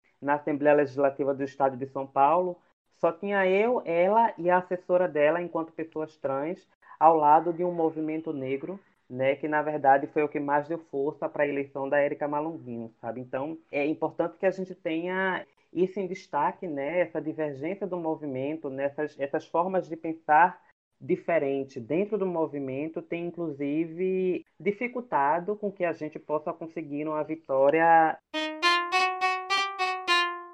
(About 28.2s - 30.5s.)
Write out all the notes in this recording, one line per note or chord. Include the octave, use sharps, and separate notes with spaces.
D#4
F4
F#4
F#4
G4
F#4
F4